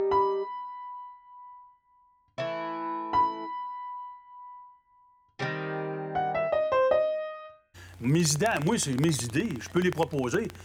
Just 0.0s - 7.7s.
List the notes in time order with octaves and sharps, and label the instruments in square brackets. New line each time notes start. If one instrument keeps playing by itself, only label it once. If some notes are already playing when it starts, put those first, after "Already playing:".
Already playing: [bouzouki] G3 D#4 G4
[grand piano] B5
[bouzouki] E3 A3 E4
[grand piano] B5
[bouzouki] D#3 G3 C4
[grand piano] F#5
E5
D#5
C5
D#5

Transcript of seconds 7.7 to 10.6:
Mes idées, à moi, c'est mes idées. Je peux les proposer.